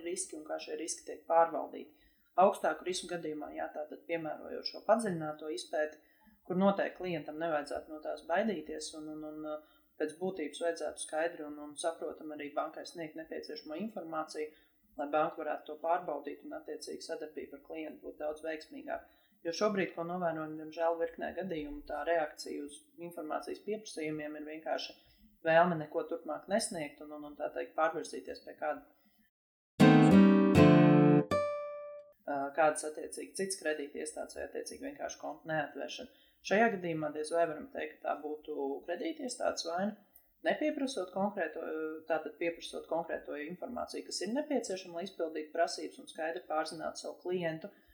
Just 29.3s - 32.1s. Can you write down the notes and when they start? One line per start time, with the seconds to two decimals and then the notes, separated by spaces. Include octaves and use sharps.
29.80 D#3 A3 B3 C4 C5
30.11 G3 C#4 D#4
30.55 D3 F3 A3 D4
31.31 D5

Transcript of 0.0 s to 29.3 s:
ir riski un kā šie riski tiek pārvaldīti. Augstāku risku gadījumā, jā, tātad piemērojot šo padziļināto izpēti, kur noteikti klientam nevajadzētu no tās baidīties un, un, un pēc būtības vajadzētu skaidri un, un saprotam arī bankai sniegt nepieciešamo informāciju lai banka varētu to pārbaudīt un, attiecīgi, sadarbība ar klientu būtu daudz veiksmīgāka. Jo šobrīd, ko novērojam, diemžēl, virknē gadījumu, tā reakcija uz informācijas pieprasījumiem ir vienkārši vēlme neko turpmāk nesniegt un, un, un tā teikt, pārvirzīties pie kāda,